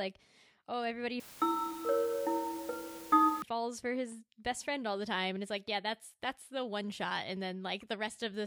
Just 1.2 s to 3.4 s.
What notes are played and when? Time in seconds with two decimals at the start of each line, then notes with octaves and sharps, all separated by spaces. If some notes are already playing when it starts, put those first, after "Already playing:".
1.42 E4 E6
1.85 A#4 C#5
2.27 E4
2.69 B4
3.12 D#4 D#6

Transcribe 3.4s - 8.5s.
falls for his best friend all the time. And it's like yeah that's that's the one shot. And then like the rest of the